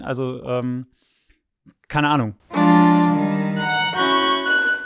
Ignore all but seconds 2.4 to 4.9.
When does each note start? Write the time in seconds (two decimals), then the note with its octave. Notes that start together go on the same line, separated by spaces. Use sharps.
2.52 F3 F#3 G#3 D4 F4
3.10 D#3 G3
3.58 F#5 A#5 F#6
3.96 C#4 E4 F#4 C#6 F#6 G6
4.47 F#6